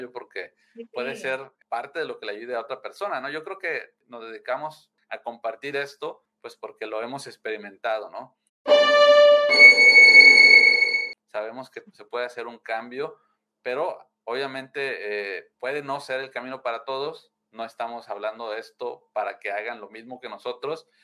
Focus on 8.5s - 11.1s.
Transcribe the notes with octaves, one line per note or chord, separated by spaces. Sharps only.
D5
C#7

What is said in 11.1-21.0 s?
Sabemos que se puede hacer un cambio, pero Obviamente eh, puede no ser el camino para todos, no estamos hablando de esto para que hagan lo mismo que nosotros,